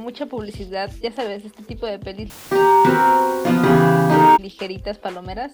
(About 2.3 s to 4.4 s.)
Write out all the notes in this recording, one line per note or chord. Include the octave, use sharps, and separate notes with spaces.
G4 A#5
C4 F#4 A#4 B4
F3 B3 F4
C#3 E3 G4 B4
D#4 G4 A4 A#4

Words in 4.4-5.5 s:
ligeritas, palomeras,